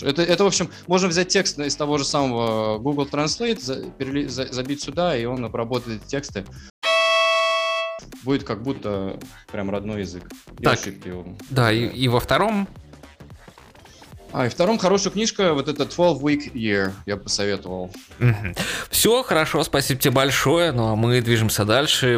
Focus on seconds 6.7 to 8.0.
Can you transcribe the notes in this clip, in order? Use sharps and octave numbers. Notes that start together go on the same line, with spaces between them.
E5 C#6